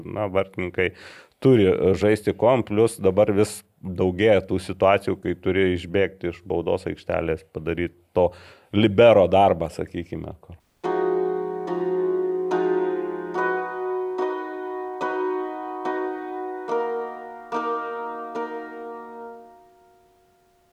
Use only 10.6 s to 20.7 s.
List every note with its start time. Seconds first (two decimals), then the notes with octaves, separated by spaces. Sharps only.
10.84 F3 G#3 D#4 F#4
11.67 F3 G#3 D#4 F#4
12.51 F3 G#3 D#4 F#4
13.34 D#4 F#4 B4 D#5
14.18 D#4 F#4 B4 D#5
15.01 D#4 F#4 B4 D#5
15.85 D#4 F#4 B4 D#5
16.68 A#3 D#4 A#4
17.52 A#3 D#4 A#4
18.35 A#3 D#4 A#4